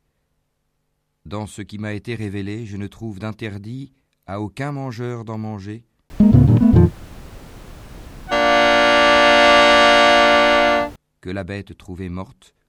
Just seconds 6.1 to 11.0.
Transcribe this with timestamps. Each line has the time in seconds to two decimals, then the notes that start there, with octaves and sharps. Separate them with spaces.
6.20 G#3 A#3
6.32 C#2 A2 C#3 B3
6.48 G2 A#2 D#3
6.61 A3 B3
6.73 F2 A#2 D#3 F3
8.30 A#3 D4 F4 F#5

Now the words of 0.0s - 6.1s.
Dans ce qui m'a été révélé, je ne trouve d'interdit à aucun mangeur d'en manger